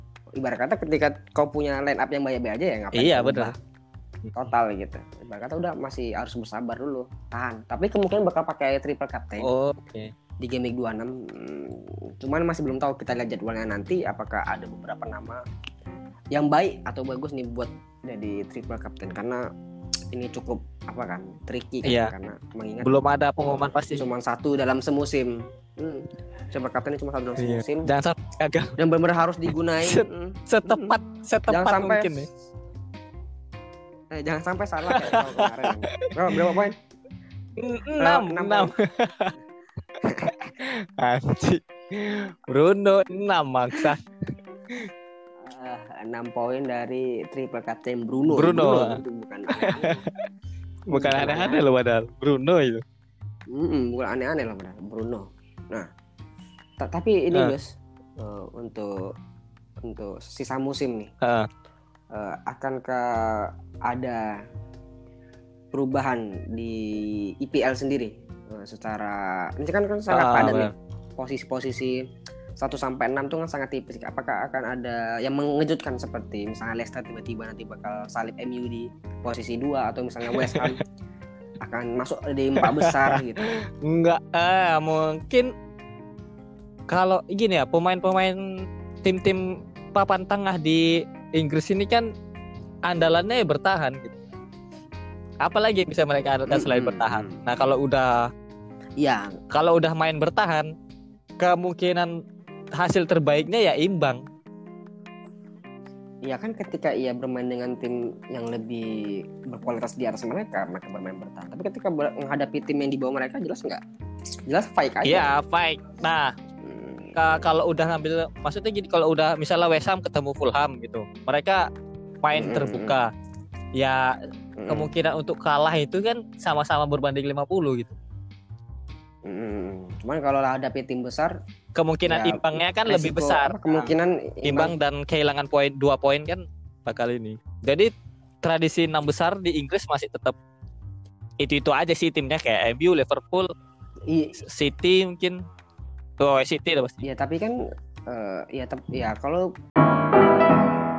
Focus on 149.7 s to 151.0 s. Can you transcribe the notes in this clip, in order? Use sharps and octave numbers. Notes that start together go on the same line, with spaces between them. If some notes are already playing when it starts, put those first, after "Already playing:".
G2 D#3 A#3 C#4 E4
G#1 G#2 G3 B3 G4
E4
E5
E2 C#3 E3 D#5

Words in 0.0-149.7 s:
ibarat kata ketika kau punya line up yang baik-baik aja ya ngapain Iya, ubah total gitu. Ibarat kata udah masih harus bersabar dulu tahan. Tapi kemungkinan bakal pakai triple captain. Oh, oke. Di game week 26 hmm, cuman masih belum tahu kita lihat jadwalnya nanti apakah ada beberapa nama yang baik atau bagus nih buat jadi triple captain. Karena ini cukup apa kan tricky kan Iya. karena mengingat belum ada pengumuman pasti. Cuma satu dalam semusim hmm. captain ini cuma satu dalam Iya. semusim jangan sampai gagal dan benar-benar harus digunain. Set- Hmm. setepat setepat jangan sampai mungkin nih eh, jangan sampai salah kayak tahun kemarin. Berapa, berapa poin? Enam. Enam enam anjing. Bruno enam maksa. Ah, enam poin dari triple captain Bruno. Bruno. itu bukan aneh-aneh. bukan aneh-aneh loh padahal. Bruno itu. Mm-mm, bukan aneh-aneh lah benar Bruno. Nah, ta- tapi ini Ah. Gus eh, untuk untuk sisa musim nih Ah. eh, akankah ada perubahan di IPL sendiri Eh, secara ini kan kan sangat Ah, padat nih posisi-posisi 1 sampai 6 tuh kan sangat tipis. Apakah akan ada yang mengejutkan seperti misalnya Leicester tiba-tiba nanti bakal salib MU di posisi 2 atau misalnya West Ham akan masuk di empat besar gitu. Enggak, eh mungkin kalau gini ya pemain-pemain tim-tim papan tengah di Inggris ini kan andalannya ya bertahan gitu. Apalagi yang bisa mereka andalkan selain Mm-mm. bertahan. Nah kalau udah Iya, kalau udah main bertahan, kemungkinan hasil terbaiknya ya imbang. Iya kan ketika ia bermain dengan tim yang lebih berkualitas di atas mereka, mereka bermain bertahan. Tapi ketika menghadapi tim yang di bawah mereka jelas nggak? Jelas fight aja. Iya, fight. Nah, Hmm, ka- kalau udah ngambil maksudnya gini kalau udah misalnya West Ham ketemu Fulham gitu mereka main Mm-mm. terbuka ya Mm-mm. kemungkinan untuk kalah itu kan sama-sama berbanding 50 gitu Mm-mm. Cuman kalau hadapi tim besar kemungkinan Ya, imbangnya kan lebih besar. kemungkinan imbang. dan kehilangan poin dua poin kan bakal ini. Jadi tradisi enam besar di Inggris masih tetap itu itu aja sih timnya kayak MU Liverpool i- City mungkin. Oh City lah pasti. Ya tapi kan eh, ya tep- ya kalau